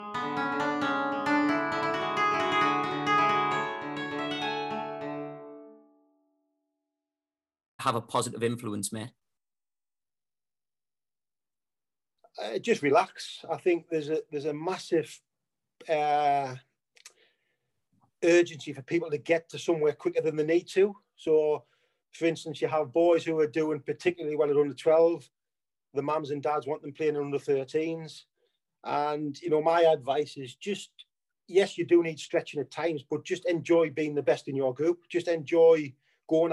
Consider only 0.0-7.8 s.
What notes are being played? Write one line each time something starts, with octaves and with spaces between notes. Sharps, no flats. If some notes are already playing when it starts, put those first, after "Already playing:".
Already playing: G#3
B3
D3
C#4
D3
D4
G#3 C#4
G#3
D4
D3
E4
D3 E4
E4
F#4
G#3
G#4
G#3 E4
F#4
G#4
D3 F#4
F#4
D3
G#4
G#3 E4
F#4
A3 C#5
D3
C#5
D3
E5
F#5
A3 G#5
A3
D3